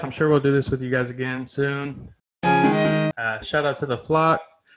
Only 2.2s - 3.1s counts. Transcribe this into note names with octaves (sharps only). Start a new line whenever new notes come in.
C#3 F3 G#5
D#3 G#3
D#5
D#3 G#3